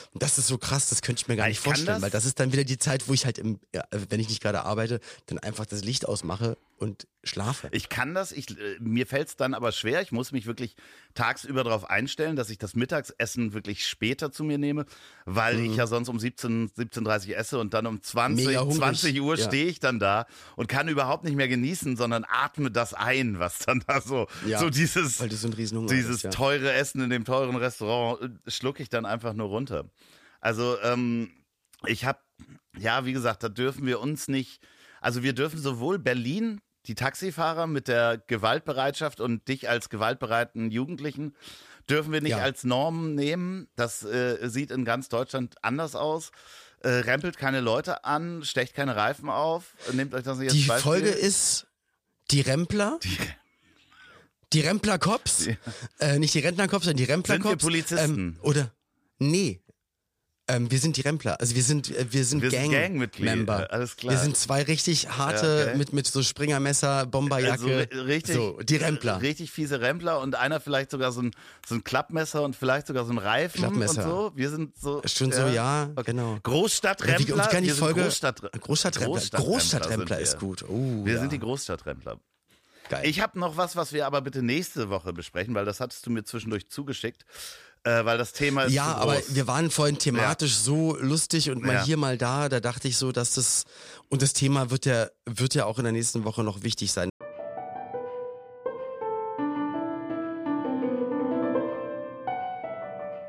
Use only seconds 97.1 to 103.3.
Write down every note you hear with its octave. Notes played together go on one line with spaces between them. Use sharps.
D5
E5
F#5
G5
B4
C5
A4
D4
D4
E4
E4
D4
C4
B3
B3
D4
C4
E4
D5
C5
D5
F#5
E5
D5
D5